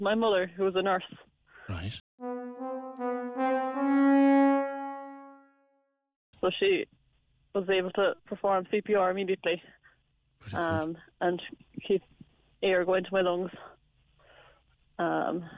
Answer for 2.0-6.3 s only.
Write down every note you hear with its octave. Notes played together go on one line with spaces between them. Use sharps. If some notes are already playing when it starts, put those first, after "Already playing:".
B3
C4
B3
C4
C#4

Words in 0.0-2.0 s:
my mother, who was a nurse. Right.